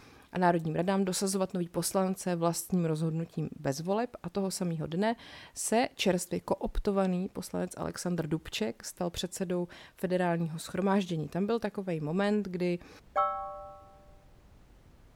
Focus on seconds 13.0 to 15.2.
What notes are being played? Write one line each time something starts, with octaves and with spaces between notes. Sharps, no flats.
D5 G5 C#6 E6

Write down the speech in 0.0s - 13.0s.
a národním radám dosazovat nový poslance vlastním rozhodnutím bez voleb a toho samého dne se čerstvě kooptovaný poslanec Aleksandr Dubček stal předsedou federálního schromáždění. Tam byl takový moment, kdy